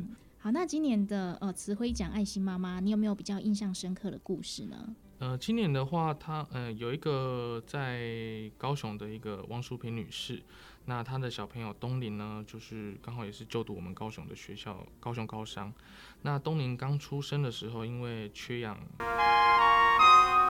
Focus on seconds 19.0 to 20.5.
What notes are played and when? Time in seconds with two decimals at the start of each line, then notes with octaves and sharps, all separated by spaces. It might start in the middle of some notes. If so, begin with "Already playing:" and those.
Already playing: A#3 F4
19.17 G#5 C6
19.58 A#5 C#6
19.99 C4 F#4 C6 D#6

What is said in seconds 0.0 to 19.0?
嗯，好，那今年的呃词汇奖爱心妈妈，你有没有比较印象深刻的故事呢？呃，今年的话，她呃有一个在高雄的一个汪淑萍女士，那她的小朋友东林呢，就是刚好也是就读我们高雄的学校，高雄高商。那东林刚出生的时候，因为缺氧，